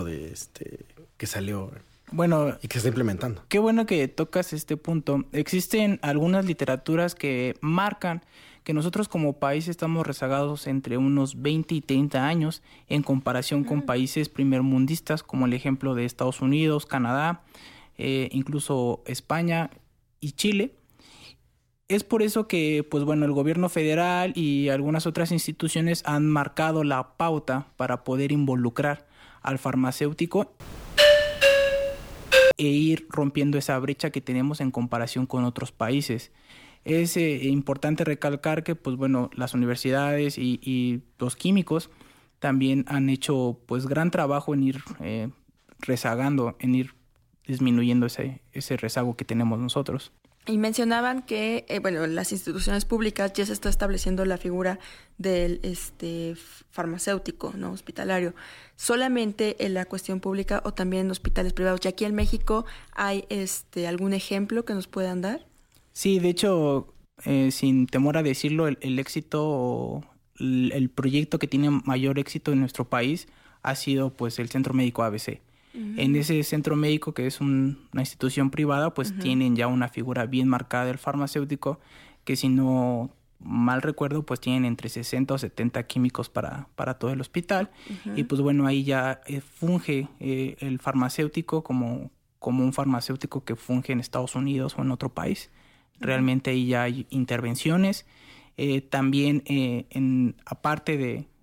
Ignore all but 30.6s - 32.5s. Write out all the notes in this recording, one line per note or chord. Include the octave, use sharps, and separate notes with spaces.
D5
C#5
C5